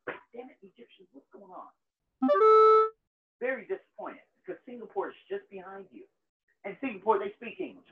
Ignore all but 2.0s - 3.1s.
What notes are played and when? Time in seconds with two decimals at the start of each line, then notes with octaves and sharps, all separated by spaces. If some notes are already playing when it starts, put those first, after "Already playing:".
2.22 C4
2.28 D5
2.34 G4
2.40 A4